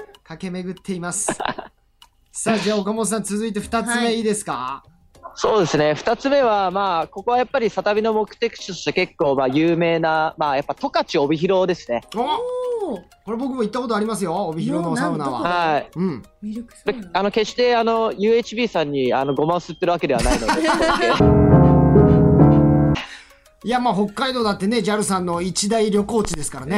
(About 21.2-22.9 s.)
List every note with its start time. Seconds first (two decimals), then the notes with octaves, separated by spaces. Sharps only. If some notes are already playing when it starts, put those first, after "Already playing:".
Already playing: E1 D2 D3 G#3
21.51 D2 C3 F3
21.95 F1 E2 D3 G#3
22.39 D2 D3 A3 C4 E4